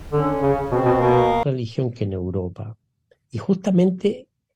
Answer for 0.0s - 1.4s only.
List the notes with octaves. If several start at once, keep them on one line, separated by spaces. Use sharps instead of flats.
D3 C#4
C#3
B2 C4
B2
B2 A#3